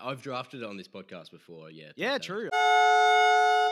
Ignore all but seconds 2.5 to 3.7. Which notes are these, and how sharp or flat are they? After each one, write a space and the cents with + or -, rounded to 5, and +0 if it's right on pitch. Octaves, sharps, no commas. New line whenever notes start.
A4 -40 F#5 -30